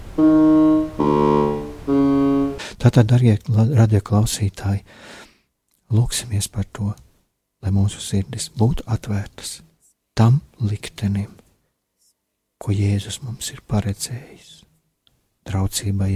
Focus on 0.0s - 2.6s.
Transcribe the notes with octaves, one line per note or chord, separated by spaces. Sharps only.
D#3
D2
C#3